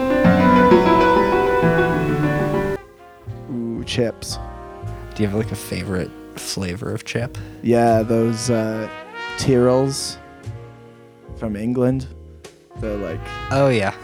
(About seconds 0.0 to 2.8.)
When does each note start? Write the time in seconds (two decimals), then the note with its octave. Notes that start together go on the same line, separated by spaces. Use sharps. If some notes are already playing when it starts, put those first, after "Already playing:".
Already playing: C4
0.10 D4
0.25 F#2
0.40 B3
0.56 B4
0.71 F#3
0.86 E4
1.01 B4
1.16 G3
1.32 F#4
1.46 B4
1.62 E3
1.78 F#4
1.93 D3
2.08 D3
2.23 D4
2.39 G3
2.53 G3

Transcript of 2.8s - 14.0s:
ooh chips Do you have like a favorite flavor of chip? yeah those uh tyrrells from england they're like Oh yeah.